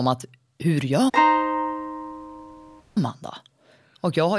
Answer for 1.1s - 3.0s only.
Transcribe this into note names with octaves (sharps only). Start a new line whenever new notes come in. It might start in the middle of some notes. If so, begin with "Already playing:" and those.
D#4 C5 A#5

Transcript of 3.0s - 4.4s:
man då? Och jag har